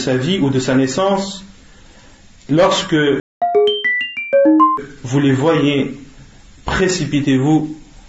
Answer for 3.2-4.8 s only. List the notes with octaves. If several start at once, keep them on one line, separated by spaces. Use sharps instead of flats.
F5
G#4
G7
B6
F7
D7
C#5
D#4
C6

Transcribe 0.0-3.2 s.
sa vie ou de sa naissance. Lorsque